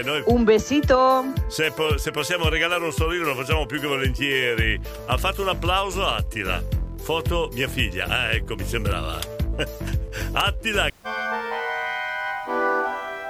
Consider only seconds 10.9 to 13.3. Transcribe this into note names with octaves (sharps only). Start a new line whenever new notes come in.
A3 C5 F#5 C6 D6 G6
A#4 A5
D#5 F#5 G5 B5 C6
B3 D4 E4 G4 B4
E5 G5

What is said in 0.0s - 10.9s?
noi- Un besito. Se, po- se possiamo regalare un sorriso lo facciamo più che volentieri. Ha fatto un applauso Attila. Foto mia figlia. Ah, ecco, mi sembrava. Attila,